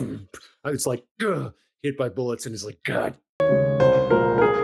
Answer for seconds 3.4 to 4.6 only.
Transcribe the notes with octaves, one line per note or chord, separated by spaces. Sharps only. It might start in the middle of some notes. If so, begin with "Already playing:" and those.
Already playing: D#2 C#5
C#3 G#3
C2 C5
A#2 F3 G#3 A#4
A#4
G#4